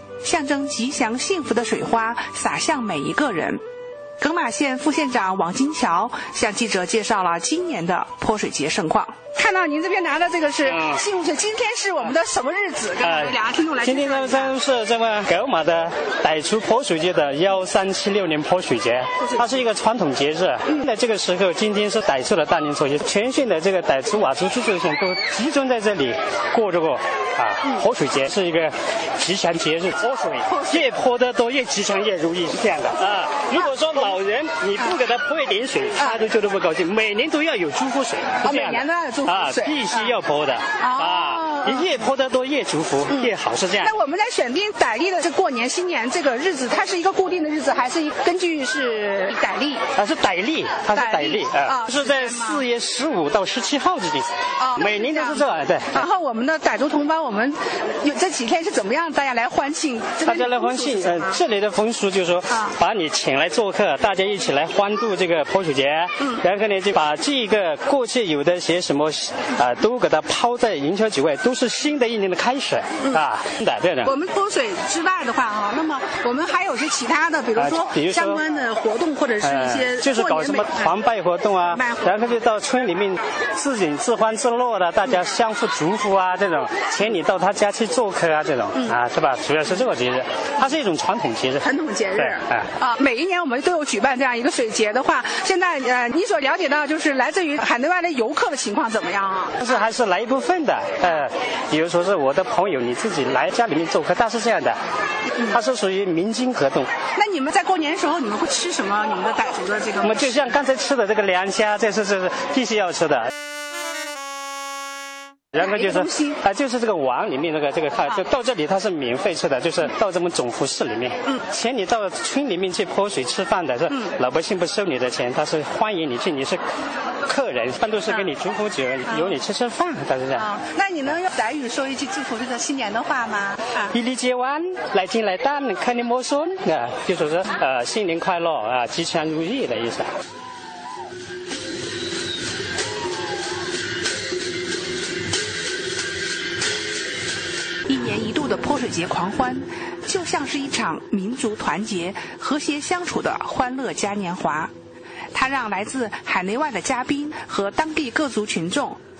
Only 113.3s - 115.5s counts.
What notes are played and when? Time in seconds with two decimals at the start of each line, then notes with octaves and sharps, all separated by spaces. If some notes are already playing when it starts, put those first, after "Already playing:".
Already playing: D4
113.73 F4
113.83 E4
113.94 D#4
114.05 D4
114.16 C#4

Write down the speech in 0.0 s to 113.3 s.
象征吉祥幸福的水花洒向每一个人。耿马县副县长王金桥向记者介绍了今年的泼水节盛况。看到您这边拿的这个是信用社，今天是我们的什么日子？跟我们两个听众来今天呢，是这个耿马的傣族泼水节的幺三七六年泼水节，它是一个传统节日。在这个时候，今天是傣族的大年初一，全县的这个傣族佤族自治县都集中在这里过这个啊泼水节，是一个吉祥节日。泼水越泼得多，越吉祥，越如意，是这样的啊。如果说老人你不给他泼一点水，他都觉得不高兴。每年都要有祝福水，是这样的。啊，必须要泼的啊！你越泼得多，越祝福，越好，是这样。那我们在选定傣历的这过年新年这个日子，它是一个固定的日子，还是根据是傣历？啊，是傣历，它是傣历啊，是在四月十五到十七号之间。啊，每年都是这样，对。然后我们的傣族同胞，我们有这几天是怎么样？大家来欢庆？大家来欢庆，呃，这里的风俗就是说，把你请来做客，大家一起来欢度这个泼水节。嗯。然后呢，就把这个过去有的些什么。啊，都给它抛在营销局外，都是新的一年的开始啊！的对的。我们泼水之外的话啊，那么我们还有些其他的，比如说相关的活动或者是一些就是搞什么团拜活动啊，然后就到村里面自饮自欢自乐的，大家相互祝福啊，这种请你到他家去做客啊，这种啊，是吧？主要是这个节日，它是一种传统节日。传统节日，哎啊，每一年我们都有举办这样一个水节的话，现在呃，你所了解到就是来自于海内外的游客的情况怎么样啊？但是还是来一部分的，呃，比如说是我的朋友，你自己来家里面做客，但是这样的，它是属于民间活动。那你们在过年的时候，你们会吃什么？你们的傣族的这个？我们就像刚才吃的这个凉虾，这是是必须要吃的。